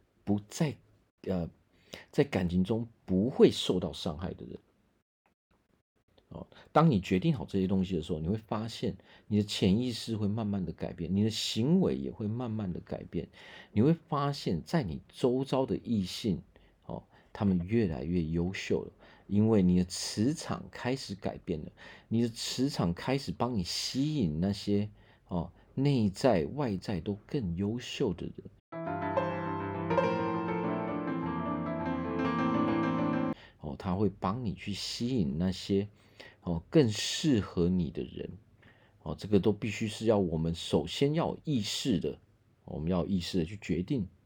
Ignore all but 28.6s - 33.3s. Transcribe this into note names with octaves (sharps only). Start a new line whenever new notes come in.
E3 E4
G2 F4
G2 E4
E3 C5
E3
G2
G2
E3
F3 A#4
C5
A2 A#4
A2
F3
F3 A4
A2 D4 E4
A2
F3 D4
E3 C4
F2 A#3
F2 E4
D4
E3
E3 E4
F2
C4
F2
A3
E3
C4
E3 A#3
A2 C4
A2 D4
E3 A#3
E3 C4
A2 D4
A2 C4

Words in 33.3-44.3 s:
哦，他会帮你去吸引那些哦更适合你的人。哦，这个都必须是要我们首先要意识的，我们要意识的去决定